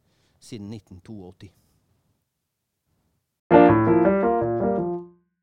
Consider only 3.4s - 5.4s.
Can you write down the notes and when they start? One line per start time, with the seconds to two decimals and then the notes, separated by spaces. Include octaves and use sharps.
3.51 F3 A#3 D4
3.69 A2
3.87 F3 A#3 E4
4.05 G3
4.23 A#3 F4
4.41 A#2
4.60 G3 A#3
4.78 F3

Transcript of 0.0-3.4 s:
siden 1982.